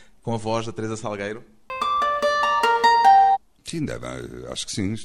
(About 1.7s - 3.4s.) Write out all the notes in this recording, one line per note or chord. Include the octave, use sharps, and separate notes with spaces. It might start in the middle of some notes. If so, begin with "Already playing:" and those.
Already playing: C5
D6
D5
D5
A#5
A#4
A#5
G5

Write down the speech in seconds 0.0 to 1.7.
com a voz da Teresa Salgueiro?